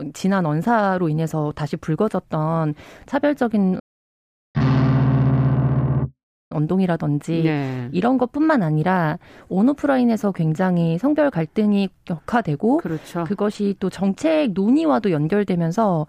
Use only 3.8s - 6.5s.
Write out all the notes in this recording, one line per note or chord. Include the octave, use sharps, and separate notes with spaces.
D2 C3